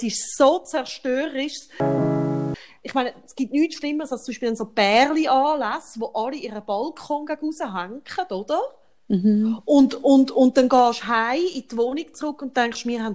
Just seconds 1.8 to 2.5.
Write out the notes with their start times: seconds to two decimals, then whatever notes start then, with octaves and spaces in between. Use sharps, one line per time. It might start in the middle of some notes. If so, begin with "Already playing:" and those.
Already playing: C#3 E3 G#3 C#4 E5
1.98 C#3 E3 G#3 C#4